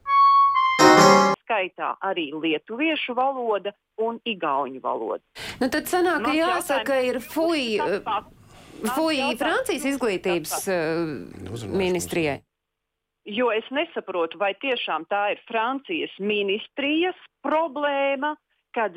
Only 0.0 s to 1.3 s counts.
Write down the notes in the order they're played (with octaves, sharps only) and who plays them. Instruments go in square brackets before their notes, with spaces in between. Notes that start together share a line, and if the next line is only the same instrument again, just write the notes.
[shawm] C#6
C6
[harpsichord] C4 D#4 F#4
G3 C#4 C#5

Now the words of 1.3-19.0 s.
skaitā arī lietuviešu valoda un igauņu valoda. Nu, tad sanāk, ka jāsaka, ir fuji, fuji Francijas izglītības uh, ministrijai. Jo es nesaprotu, vai tiešām tā ir Francijas ministrijas problēma, kad